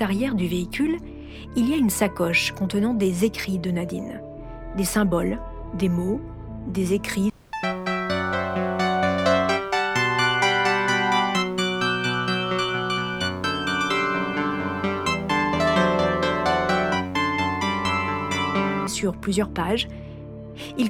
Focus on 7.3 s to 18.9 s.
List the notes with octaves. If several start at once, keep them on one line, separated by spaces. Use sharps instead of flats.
A5
F#3 E5 G5
F#3 E5 G5
F#2 D5 F#5
F#2 C5 E5
F#3
F#3 D5 F#5
F#2 D5
D5
F#2 C5 E5
G3 E5 G5
G3 F#5 A5
B2 A5 C6
B2 D6 F#6
G3 G5 B5
G3 F#5 A5
B2 G5 B5
B2 B5 D6
F#3 C6 E6
F#3 D6 F#6
B2 E6 G6
B2 D6 F#6
F#3 E6 G6
F#3
D6 F#6
B2
D6 F#6
B2
F#2 D6 F#6
D3 E6 G6
F#2 D6 F#6
D6
G3 C6 E6
F#2
D3
F#2
G3
E2 C6 E6
D3 A5 C6
E2 D5
E5
D5
F#3 C5
E2 D5
D3 C5 E5
E2 D5 F#5
F#3 E5 G5
F#2 G5 B5
D3 A5 C6
F#2 A5 C6
G3 B5 D6
F#2 C6 E6
D3
F#2 B5 D6
G3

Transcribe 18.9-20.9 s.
sur plusieurs pages. Ils